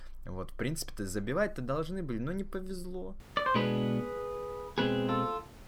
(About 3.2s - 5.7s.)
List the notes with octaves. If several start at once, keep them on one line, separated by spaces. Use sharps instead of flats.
D5
C5
B2 G#3 B3 D4 G#4 B4
B2 G#3 C4 G#4 B4
F4 A4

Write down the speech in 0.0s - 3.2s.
Вот, в принципе-то забивать-то должны были, но не повезло.